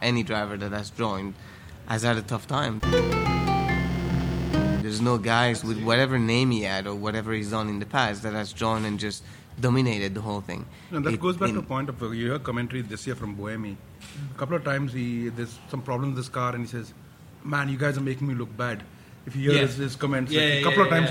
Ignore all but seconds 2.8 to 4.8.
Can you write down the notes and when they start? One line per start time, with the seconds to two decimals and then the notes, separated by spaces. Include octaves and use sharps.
2.82 C#2 C3 F3 D5
2.92 B4
2.97 A#4
3.12 A4
3.25 C#2 C3 F3 G#4
3.47 G4
3.68 C#2 C3 F3 F4
4.10 C#2 C3 F3
4.53 D2 C3 D#3 G3 D#4